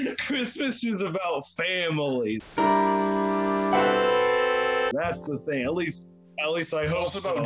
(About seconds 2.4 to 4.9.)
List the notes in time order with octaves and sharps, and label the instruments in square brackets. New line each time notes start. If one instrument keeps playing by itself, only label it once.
[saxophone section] G3 D4 E4 [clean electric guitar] A#4
[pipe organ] C4 A4 [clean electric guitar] F#4 B4 F#5